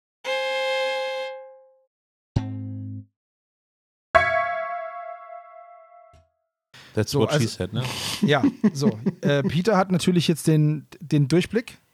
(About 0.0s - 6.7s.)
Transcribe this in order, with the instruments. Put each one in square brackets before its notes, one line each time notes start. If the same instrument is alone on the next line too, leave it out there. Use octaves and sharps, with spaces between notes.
[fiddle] C5 G#5
[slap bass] G#2 C4
[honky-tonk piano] E5 F5 C#6 G#6 B6 C#7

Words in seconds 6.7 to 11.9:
That's So, what she also- said, ne? Ja, so. äh, Peter hat natürlich jetzt den, den Durchblick.